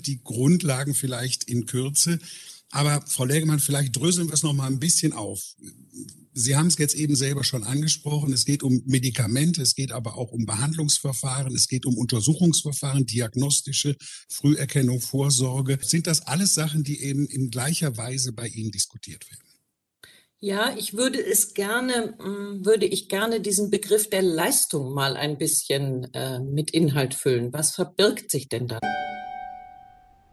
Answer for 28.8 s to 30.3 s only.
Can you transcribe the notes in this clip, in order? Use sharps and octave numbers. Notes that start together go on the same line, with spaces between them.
F#5 G5